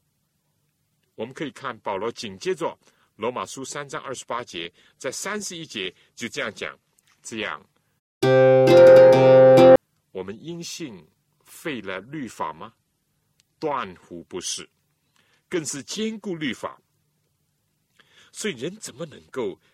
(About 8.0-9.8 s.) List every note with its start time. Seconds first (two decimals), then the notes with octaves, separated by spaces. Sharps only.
8.23 C3 G4
8.67 F3 C4 F4 C5
8.77 A#4
8.87 G#4
8.96 A#4
9.13 C3
9.57 F3 C4 F4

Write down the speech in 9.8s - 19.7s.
我们因信。废了律法吗？断乎不是，更是兼顾律法。所以人怎么能够